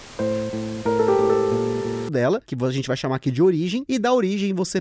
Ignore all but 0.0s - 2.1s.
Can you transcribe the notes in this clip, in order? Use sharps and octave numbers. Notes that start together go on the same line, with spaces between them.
A2 C5
A2
A2 A#4
A4
G4
A2 G4
A4
A#2
A#2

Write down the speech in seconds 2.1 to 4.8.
dela, que a gente vai chamar aqui de origem, e da origem você